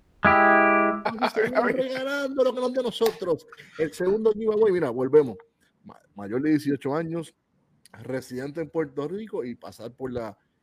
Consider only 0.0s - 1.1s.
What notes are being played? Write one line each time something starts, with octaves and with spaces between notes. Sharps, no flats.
G#3 E4 G4